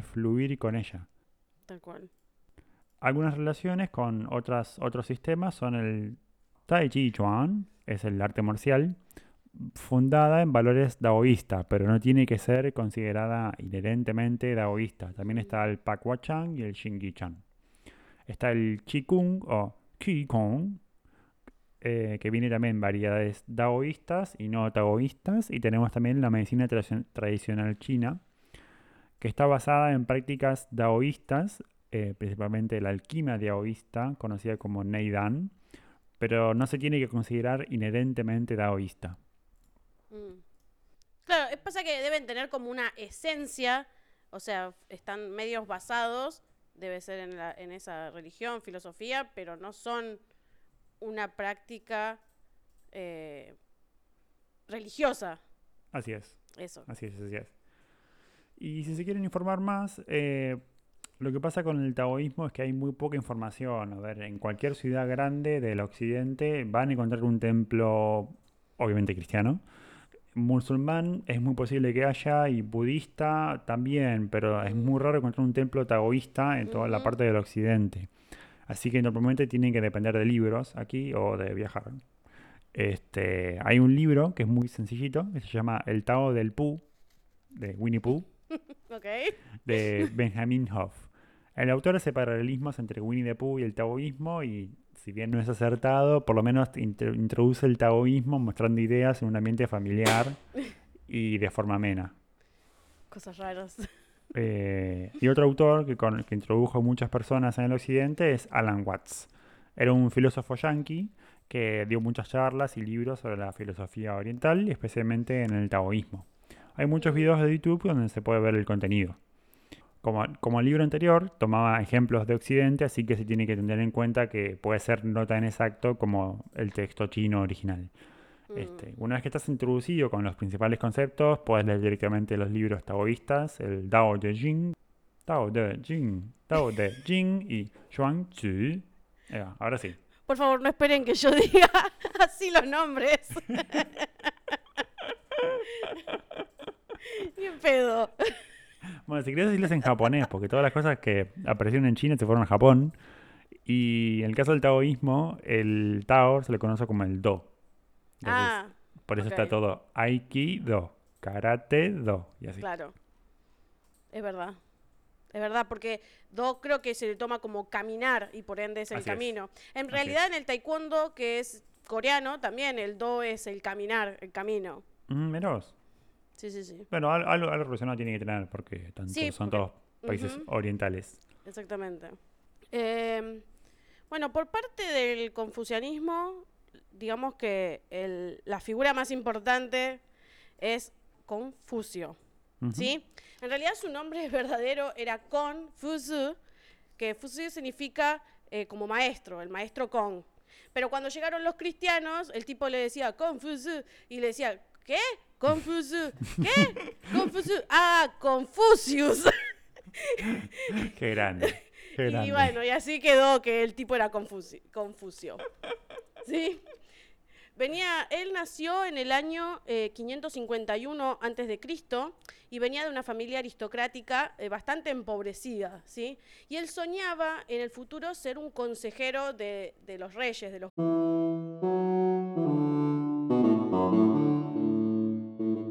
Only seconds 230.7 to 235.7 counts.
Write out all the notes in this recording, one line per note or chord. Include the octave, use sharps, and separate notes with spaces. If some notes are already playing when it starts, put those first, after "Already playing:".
E3
F#3
E3
D3
B2
A2
F#2
A2
D3
A2
A2
A2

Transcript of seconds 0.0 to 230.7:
fluir con ella. Tal cual. Algunas relaciones con otras, otros sistemas son el Tai Chi Chuan, es el arte marcial, fundada en valores daoístas, pero no tiene que ser considerada inherentemente daoísta. También está el Pakwa Chan y el Shingi Chan. Está el Qigong o Qigong, eh, que viene también variedades daoístas y no taoístas. Y tenemos también la medicina tradici- tradicional china, que está basada en prácticas daoístas, eh, principalmente la alquimia daoísta, conocida como Neidan, pero no se tiene que considerar inherentemente daoísta. Mm. Claro, es- pasa que deben tener como una esencia, o sea, están medios basados, debe ser en, la- en esa religión, filosofía, pero no son una práctica eh, religiosa. Así es. Eso. Así es, así es. Y si se quieren informar más, eh, lo que pasa con el taoísmo es que hay muy poca información. A ver, en cualquier ciudad grande del occidente van a encontrar un templo, obviamente cristiano. Musulmán es muy posible que haya y budista también, pero es muy raro encontrar un templo taoísta en toda la parte del occidente. Así que normalmente tienen que depender de libros aquí o de viajar. Este, hay un libro que es muy sencillito, que se llama El Tao del Pu, de Winnie Pooh, Ok. de Benjamin Hoff. El autor hace paralelismos entre Winnie the Pooh y el taoísmo y si bien no es acertado, por lo menos intro- introduce el taoísmo mostrando ideas en un ambiente familiar y de forma amena. Cosas raras. Eh, y otro autor que, con- que introdujo muchas personas en el occidente es Alan Watts. Era un filósofo yanqui que dio muchas charlas y libros sobre la filosofía oriental y especialmente en el taoísmo. Hay muchos videos de YouTube donde se puede ver el contenido. Como, como el libro anterior, tomaba ejemplos de Occidente, así que se tiene que tener en cuenta que puede ser no tan exacto como el texto chino original. Mm. Este, una vez que estás introducido con los principales conceptos, puedes leer directamente los libros taoístas, el Tao de Jing, Tao de Jing, Tao de Jing y Xuan Tzu. Eh, ahora sí. Por favor, no esperen que yo diga así los nombres. Ni pedo. Bueno, si querés decirles en japonés, porque todas las cosas que aparecieron en China se fueron a Japón. Y en el caso del taoísmo, el Tao se le conoce como el Do. Entonces, ah, por eso está todo Aikido, Karate Do y así. claro. Es verdad. Es verdad, porque do creo que se le toma como caminar y por ende es el Así es. camino. En realidad, en el taekwondo, que es coreano, también el do es el caminar, el camino. Mm, mirá vos. Sí, sí, sí. Bueno, al- algo, algo relacionado tiene que tener, porque tanto Sí, son porque- todos países orientales. Exactamente. Eh, bueno, por parte del confucianismo, digamos que el- la figura más importante es Confucio. ¿Sí? En realidad su nombre verdadero era Confucius, que Fusu significa eh, como maestro, el maestro Con. Pero cuando llegaron los cristianos, el tipo le decía Confucius y le decía, ¿qué? Confucius, ¿qué? Confucius, ah, Confucius. Qué grande. Qué grande. Y bueno, y así quedó que el tipo era Confuci- Confucio. ¿Sí? Venía, él nació en el año eh, 551 antes de Cristo y venía de una familia aristocrática eh, bastante empobrecida, ¿sí? Y él soñaba en el futuro ser un consejero de, de los reyes, de los